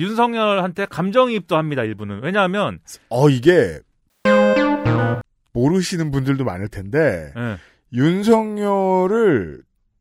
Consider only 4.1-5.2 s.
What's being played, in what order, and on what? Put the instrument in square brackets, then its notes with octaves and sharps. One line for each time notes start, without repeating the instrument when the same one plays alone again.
[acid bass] G#3 [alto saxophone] C5
[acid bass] D4
[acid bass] A#2 [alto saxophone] D#3
[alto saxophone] B3